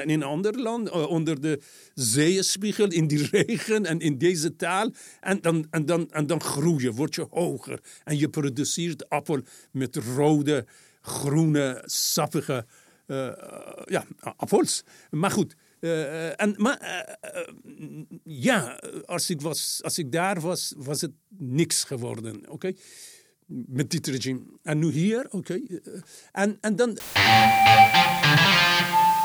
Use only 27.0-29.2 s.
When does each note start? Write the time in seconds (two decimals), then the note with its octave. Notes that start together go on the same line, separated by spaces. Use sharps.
27.17 G2
27.26 A2 G5
27.68 A2
27.95 F3
28.24 D3
28.37 E3
28.45 G3
28.51 F3
28.92 A5